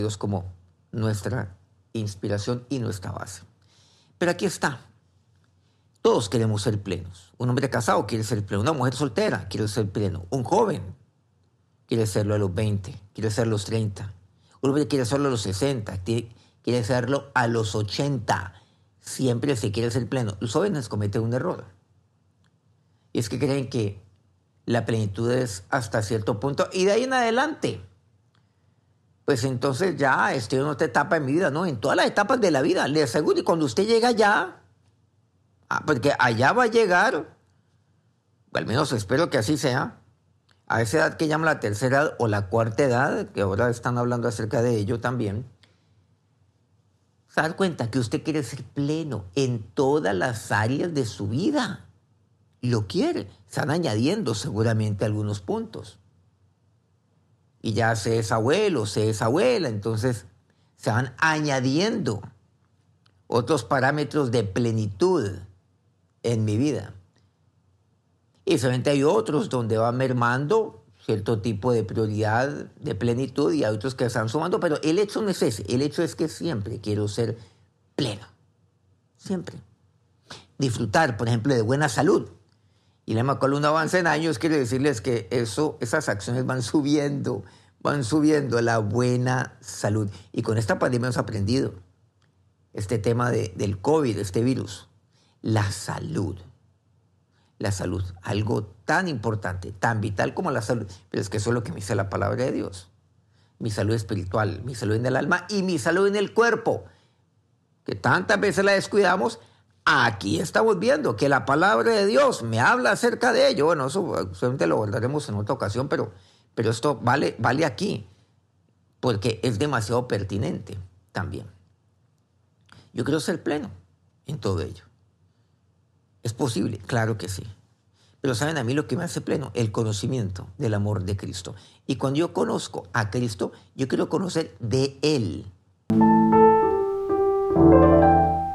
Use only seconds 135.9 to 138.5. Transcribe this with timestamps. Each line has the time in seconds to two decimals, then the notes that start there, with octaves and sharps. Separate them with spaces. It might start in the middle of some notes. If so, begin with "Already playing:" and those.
Already playing: A2 E3
136.01 A5
136.32 A4
136.63 G4
137.09 G4
137.50 G4
137.56 E2 D3 E4
137.72 C5
137.82 D5
137.92 E5
138.02 G5